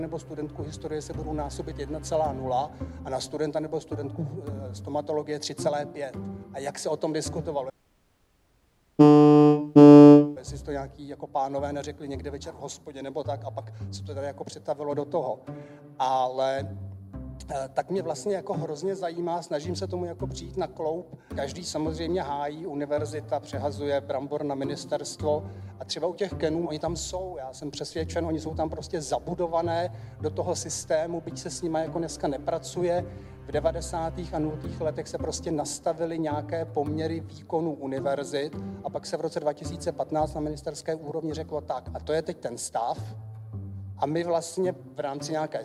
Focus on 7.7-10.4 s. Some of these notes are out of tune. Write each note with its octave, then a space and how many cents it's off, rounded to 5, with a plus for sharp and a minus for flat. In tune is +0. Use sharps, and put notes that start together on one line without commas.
D3 +20
D3 -10